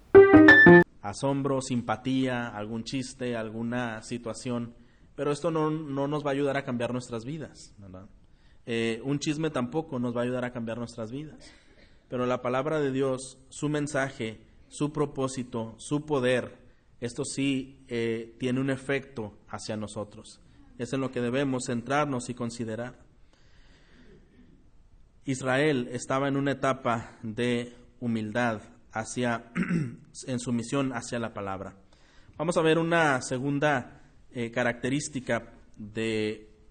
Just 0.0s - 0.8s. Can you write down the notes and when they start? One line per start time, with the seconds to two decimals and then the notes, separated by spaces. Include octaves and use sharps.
0.15 G4
0.33 D#4
0.48 A6
0.66 F3